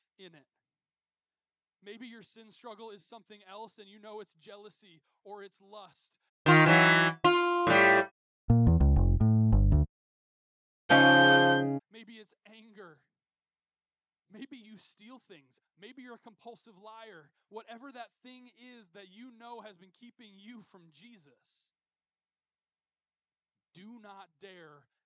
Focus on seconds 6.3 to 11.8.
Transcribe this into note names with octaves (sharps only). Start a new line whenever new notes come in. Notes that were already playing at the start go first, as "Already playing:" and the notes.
D#3 F4
E3 F#3
F4
A2 G3
A#2
E2
C#2
F1
A2
G1
D2
C#3 F3 C#4 D#4 G6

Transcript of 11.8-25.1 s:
Maybe it's anger. Maybe you steal things. Maybe you're a compulsive liar. Whatever that thing is that you know has been keeping you from Jesus, do not dare